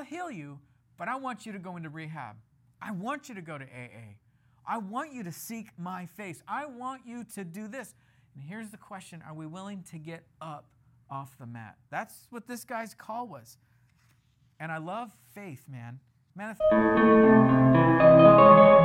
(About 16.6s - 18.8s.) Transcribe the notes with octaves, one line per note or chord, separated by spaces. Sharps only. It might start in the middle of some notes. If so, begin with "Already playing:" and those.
Already playing: D#5
A2
A3
C3
C3
E3
C3 D#5
D#5
G#3
C#5
E3
C#5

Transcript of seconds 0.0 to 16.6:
heal you, but I want you to go into rehab. I want you to go to AA. I want you to seek my face. I want you to do this. And here's the question Are we willing to get up off the mat? That's what this guy's call was. And I love faith, man. Man, if